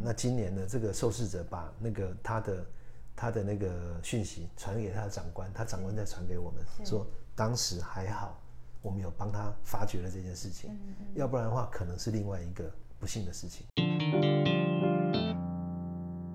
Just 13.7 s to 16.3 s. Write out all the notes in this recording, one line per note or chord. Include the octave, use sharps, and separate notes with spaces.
D3 F3
D#3
G3 D4 F4
D3
D3 F3
G3 D4 F4
F2 A3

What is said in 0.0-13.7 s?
那今年呢，这个受试者把那个他的他的那个讯息传给他的长官，他长官再传给我们，说当时还好，我们有帮他发觉了这件事情。要不然的话，可能是另外一个不幸的事情。